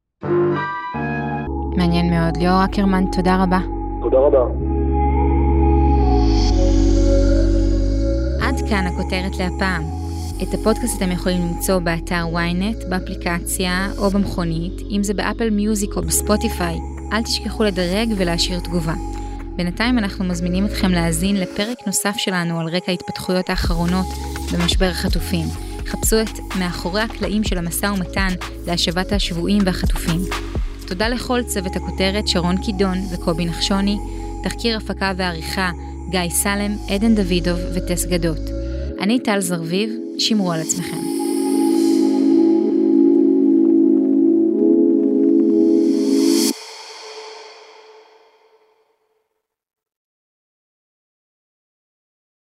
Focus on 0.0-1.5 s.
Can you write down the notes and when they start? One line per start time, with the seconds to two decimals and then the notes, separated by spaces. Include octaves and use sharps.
0.23 G2 D3 F4
0.55 B5 D6 G6
0.94 D2 A#3 G#5 D#7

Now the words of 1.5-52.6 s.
מעניין מאוד. ליאור אקרמן, תודה רבה. תודה רבה. כאן הכותרת להפעם. את הפודקאסט אתם יכולים למצוא באתר ynet, באפליקציה או במכונית, אם זה באפל מיוזיק או בספוטיפיי. אל תשכחו לדרג ולהשאיר תגובה. בינתיים אנחנו מזמינים אתכם להאזין לפרק נוסף שלנו על רקע ההתפתחויות האחרונות במשבר החטופים. חפשו את מאחורי הקלעים של המשא ומתן להשבת השבויים והחטופים. תודה לכל צוות הכותרת שרון קידון וקובי נחשוני, תחקיר הפקה ועריכה גיא סלם, עדן דוידוב וטס גדות. אני טל זרביב, שמרו על עצמכם.